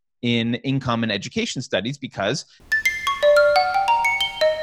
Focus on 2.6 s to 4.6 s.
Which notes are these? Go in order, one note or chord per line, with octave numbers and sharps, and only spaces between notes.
A6
C7
C#6
D5
F6
F#5
G5
A#5
C#7
G7
D#5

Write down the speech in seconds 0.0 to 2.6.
in income and education studies because